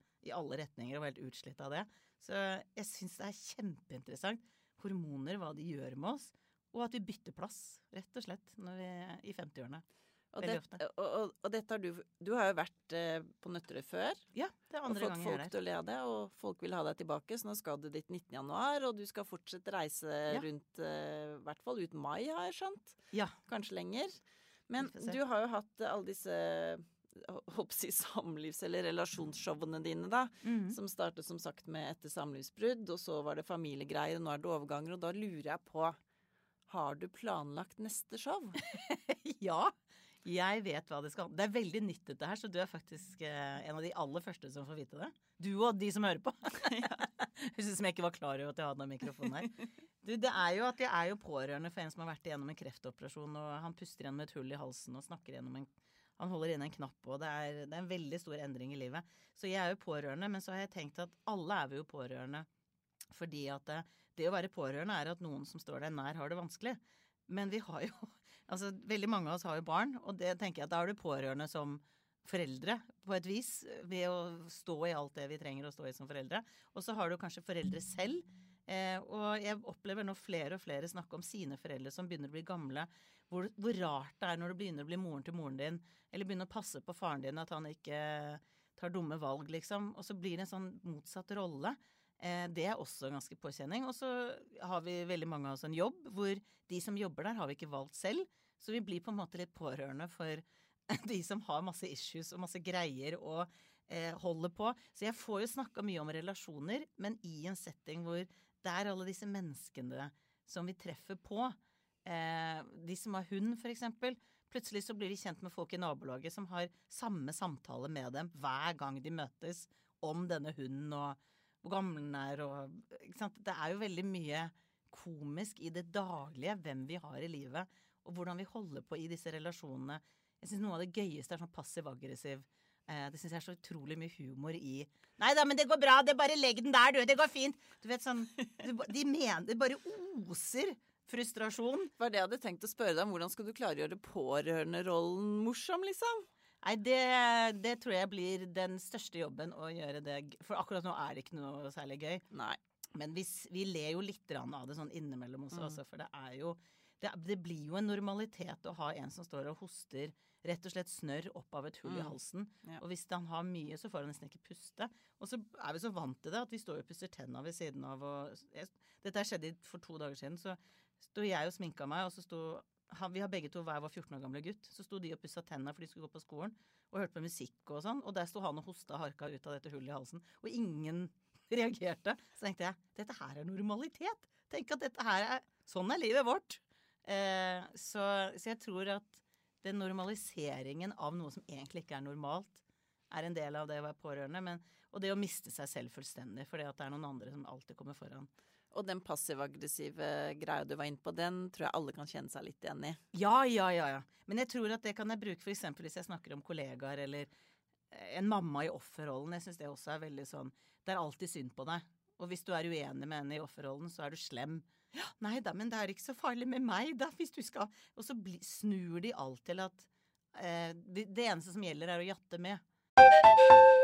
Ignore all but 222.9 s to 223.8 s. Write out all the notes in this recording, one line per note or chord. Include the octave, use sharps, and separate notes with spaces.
C5 G5
D#5
E5 A5
C5
A5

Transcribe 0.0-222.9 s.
i alle retninger og var helt utslitt av det. Så jeg syns det er kjempeinteressant. Hormoner, hva de gjør med oss. Og at vi bytter plass, rett og slett, vi i 50-årene. Og, det, og, og, og dette har du Du har jo vært eh, på Nøtterøy før. Ja, det er andre andre jeg er jeg Og fått folk til å le av det, og folk vil ha deg tilbake. Så nå skal du dit 19. januar, og du skal fortsette reise Ja. rundt eh, i hvert fall ut mai, har jeg skjønt. Ja. Kanskje lenger. Men du har jo hatt alle disse håper jeg, samlivs- eller relasjonsshowene dine, da. Mm. Som startet som sagt med etter samlivsbrudd, og så var det familiegreier, og nå er det overganger. Og da lurer jeg på Har du planlagt neste show? ja. Jeg vet hva det skal Det er veldig nytt dette her, så du er faktisk eh, en av de aller første som får vite det. Du og de som hører på. Høres ut som jeg ikke var klar over at jeg hadde den mikrofonen her. Du, det er jo at jeg er jo pårørende for en som har vært igjennom en kreftoperasjon, og han puster igjen med et hull i halsen og snakker gjennom en han holder inne en knapp, og det er, det er en veldig stor endring i livet. Så jeg er jo pårørende, men så har jeg tenkt at alle er vi jo pårørende. Fordi at det, det å være pårørende er at noen som står deg nær, har det vanskelig. Men vi har jo Altså, veldig mange av oss har jo barn, og det tenker jeg at da er du pårørende som foreldre, på et vis, ved å stå i alt det vi trenger å stå i som foreldre. Og så har du kanskje foreldre selv. Eh, og jeg opplever nå flere og flere snakke om sine foreldre som begynner å bli gamle. Hvor, hvor rart det er når du begynner å bli moren til moren din, eller begynner å passe på faren din, at han ikke tar dumme valg, liksom. Og så blir det en sånn motsatt rolle. Eh, det er også ganske påkjenning. Og så har vi veldig mange av oss en jobb hvor de som jobber der, har vi ikke valgt selv. Så vi blir på en måte litt pårørende for de som har masse issues og masse greier og eh, holder på. Så jeg får jo snakka mye om relasjoner, men i en setting hvor det er alle disse menneskene som vi treffer på. Eh, de som har hund, eksempel. Plutselig så blir de kjent med folk i nabolaget som har samme samtale med dem hver gang de møtes om denne hunden og hvor gammel den er og ikke sant? Det er jo veldig mye komisk i det daglige hvem vi har i livet, og hvordan vi holder på i disse relasjonene. Jeg syns noe av det gøyeste er sånn passiv-aggressiv. Eh, det syns jeg er så utrolig mye humor i Nei da, men det går bra, det bare legg den der, du. Det går fint. Du vet sånn De mener Det bare oser frustrasjon. Det var det jeg hadde tenkt å spørre deg om. Hvordan skal du klare å gjøre pårørenderollen morsom, liksom? Nei, det, det, tror jeg blir den største jobben å gjøre det For akkurat nå er det ikke noe særlig gøy. Nei. Men vi, vi ler jo litt av det sånn innimellom også, mm. også for det er jo det, det, blir jo en normalitet å ha en som står og hoster rett og slett snørr opp av et hull mm. i halsen. Ja. Og hvis han har mye, så får han nesten ikke puste. Og så er vi så vant til det at vi står og pusser tenna ved siden av og jeg, Dette skjedde for to dager siden. Så sto jeg og sminka meg, og så sto han, Vi har begge to hver vår 14 år gamle gutt. Så sto de og pussa tenna for de skulle gå på skolen, og hørte på musikk og sånn. Og der sto han og hosta harka ut av dette hullet i halsen. Og ingen reagerte. Så tenkte jeg dette her er normalitet. Tenk at dette her er Sånn er livet vårt. Eh, så, så, jeg tror at den normaliseringen av noe som egentlig ikke er normalt, er en del av det å være pårørende. Men, og det å miste seg selv fullstendig fordi at det er noen andre som alltid kommer foran. Og den passiv-aggressive greia du var inne på, den tror jeg alle kan kjenne seg litt igjen i. Ja, ja, ja. ja. Men jeg tror at det kan jeg bruke f.eks. hvis jeg snakker om kollegaer eller en mamma i offerrollen. Jeg syns det også er veldig sånn Det er alltid synd på deg. Og hvis du er uenig med henne i offerrollen, så er du slem. Ja, nei da, men det er ikke så farlig med meg, da, hvis du skal Og så snur de alt til at eh, det, det, eneste som gjelder, er å jatte med.